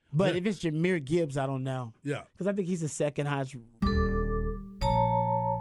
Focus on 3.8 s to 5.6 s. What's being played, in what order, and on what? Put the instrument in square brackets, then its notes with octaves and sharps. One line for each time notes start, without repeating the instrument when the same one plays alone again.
[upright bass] D#1 D2 [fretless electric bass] G3 [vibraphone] A4 D6
[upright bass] A#1 [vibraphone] C#5 A5 A#5